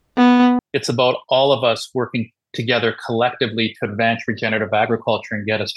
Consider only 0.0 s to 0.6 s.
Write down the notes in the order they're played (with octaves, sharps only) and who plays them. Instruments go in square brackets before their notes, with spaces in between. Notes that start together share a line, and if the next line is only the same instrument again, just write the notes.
[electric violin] B3